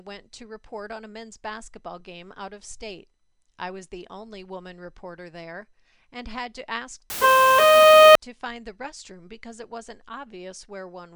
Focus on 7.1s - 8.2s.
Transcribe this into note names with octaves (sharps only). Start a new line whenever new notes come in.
C5
D#5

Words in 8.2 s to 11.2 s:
to find the restroom because it wasn't obvious where one